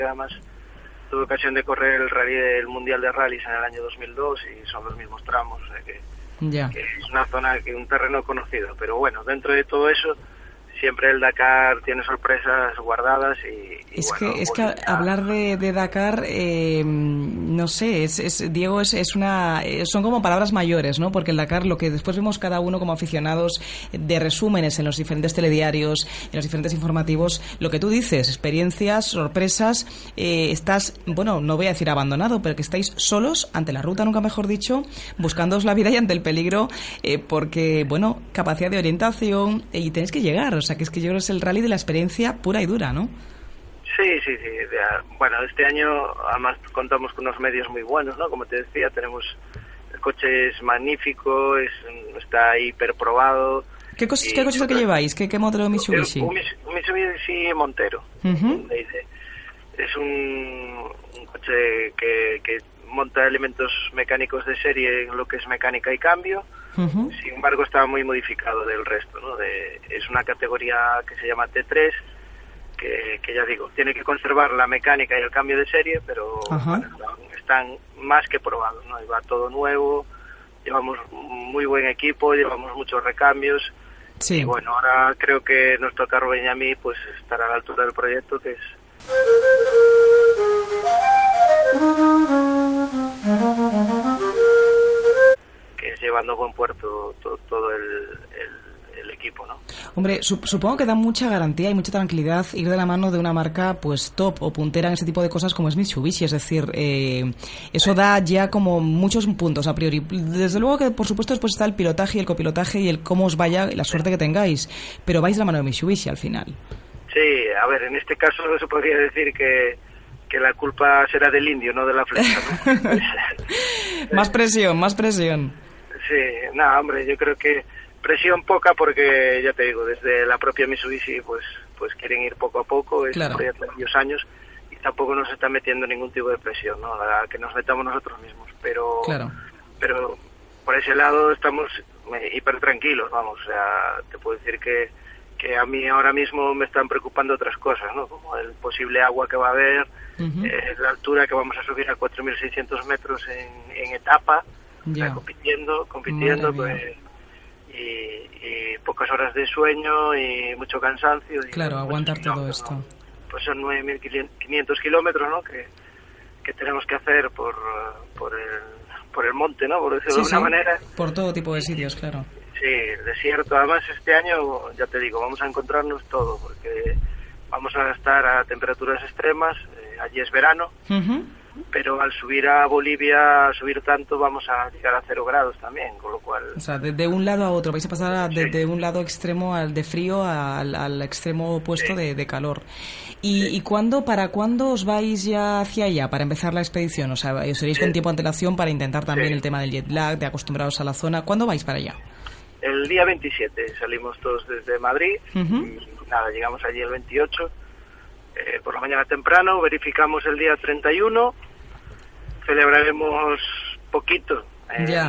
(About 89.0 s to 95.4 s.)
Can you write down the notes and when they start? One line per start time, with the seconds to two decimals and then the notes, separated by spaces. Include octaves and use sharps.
89.09 C5
89.25 A#4
89.41 C5
89.58 A#4
89.64 C5
89.71 A#4
90.36 G#4
90.69 G#4
90.84 F5
91.00 G5
91.33 F5
91.47 D#5
91.64 C5
91.74 C#4
91.79 D#4
91.96 D#4
92.27 C#4
92.91 C4
93.23 G#3
93.38 A#3
93.55 A#3
93.71 G#3
93.87 A#3
94.02 C4
94.18 G4
94.35 A#4
95.03 A#4
95.14 C5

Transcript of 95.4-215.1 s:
que es llevando a buen puerto to- todo el, el- el equipo ¿no? Hombre, su- supongo que da mucha garantía y mucha tranquilidad ir de la mano de una marca pues top o puntera en ese tipo de cosas como es Mitsubishi. Es decir, eh, eso da ya como muchos puntos a priori. Desde luego que, por supuesto, después está el pilotaje y el copilotaje y el cómo os vaya y la suerte que tengáis. Pero vais de la mano de Mitsubishi al final. Sí, a ver, en este caso se podría decir que, que la culpa será del indio, no de la flecha, ¿no? más presión, más presión. Sí, nada, hombre, yo creo que presión poca porque, ya te digo, desde la propia Mitsubishi pues pues quieren ir poco a poco, es Claro. proyecto de varios años y tampoco nos está metiendo ningún tipo de presión, ¿no? La que nos metamos nosotros mismos, pero Claro. pero por ese lado estamos eh, hiper tranquilos, vamos, o sea, te puedo decir que, que a mí ahora mismo me están preocupando otras cosas, ¿no? Como el posible agua que va a haber, eh, la altura que vamos a subir a 4.600 metros en, en etapa, compitiendo, compitiendo, Madre pues, y, y pocas horas de sueño y mucho cansancio. y, Claro, pues, aguantar no, todo no, esto. Pues son 9.500 kilómetros, ¿no? Que, que tenemos que hacer por, eh, por, el, por el monte, ¿no? Por decirlo Sí, de una sí, manera. Por todo tipo de sitios, claro. Sí, el desierto. Además, este año, ya te digo, vamos a encontrarnos todo, porque vamos a estar a temperaturas extremas. eh, allí es verano, pero al subir a Bolivia, subir tanto, vamos a llegar a cero grados también, con lo cual... O sea, de, de un lado a otro, vais a pasar a- de, de un lado extremo al de frío al, al extremo opuesto de, de calor. ¿Y, y cuándo, para cuándo os vais ya hacia allá, para empezar la expedición? O sea, os iréis con tiempo de antelación para intentar también el tema del jet lag, de acostumbraros a la zona. ¿Cuándo vais para allá? El día 27 salimos todos desde Madrid, y nada, llegamos allí el 28, eh, por la mañana temprano, verificamos el día 31, celebraremos poquito Ya.